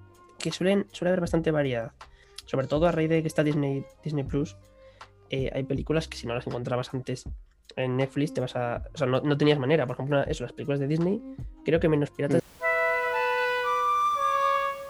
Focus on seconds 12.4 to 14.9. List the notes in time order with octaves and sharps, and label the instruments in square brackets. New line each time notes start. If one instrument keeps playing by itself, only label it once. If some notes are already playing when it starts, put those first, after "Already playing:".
[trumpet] B4 [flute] E5
[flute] A5
D6
[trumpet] C#5